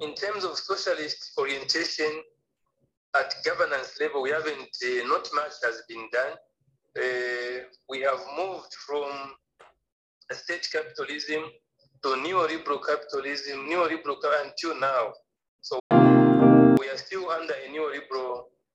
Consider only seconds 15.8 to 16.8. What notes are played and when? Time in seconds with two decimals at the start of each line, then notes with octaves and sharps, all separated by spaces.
15.91 C3 D#3 A#3 F4
16.39 C3 D#3 A#3 D#4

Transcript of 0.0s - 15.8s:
in terms of socialist orientation at governance level, we haven't, uh, not much has been done. Uh, we have moved from state capitalism to neoliberal capitalism, neoliberal until now. So